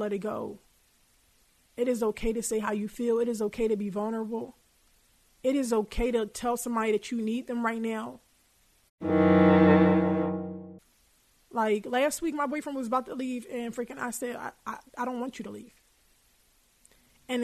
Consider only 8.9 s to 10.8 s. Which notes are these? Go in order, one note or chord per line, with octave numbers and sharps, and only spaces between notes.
F#2 D#3 E3